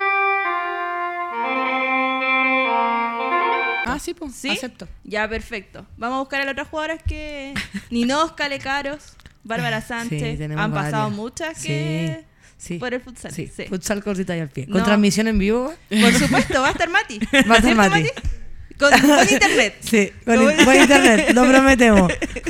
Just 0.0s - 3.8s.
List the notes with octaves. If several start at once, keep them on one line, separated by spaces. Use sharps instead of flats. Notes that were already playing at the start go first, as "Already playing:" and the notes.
G4
F4
A#3
C4
C4
C4
C4
C4
A#3
C4
F4
A#4
G5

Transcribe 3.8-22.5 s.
Ah, sí, pues, acepto. Ya, perfecto. Vamos a buscar a los otros jugadores que... Ninosca, Lecaros, Bárbara Sánchez. Han pasado varias. muchas que... sí. Por el futsal. Sí, Sí. futsal cortita y al pie. No. Con transmisión en vivo. Por supuesto, va a estar Mati. Va a estar ¿Cierto, Mati. Con, con internet. Sí, con, internet, lo prometemos.